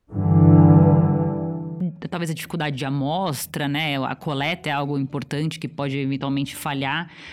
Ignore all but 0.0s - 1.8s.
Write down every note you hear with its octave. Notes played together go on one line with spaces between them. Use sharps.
G2 D3 E3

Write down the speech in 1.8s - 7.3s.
talvez a dificuldade de amostra, né? A coleta é algo importante que pode eventualmente falhar,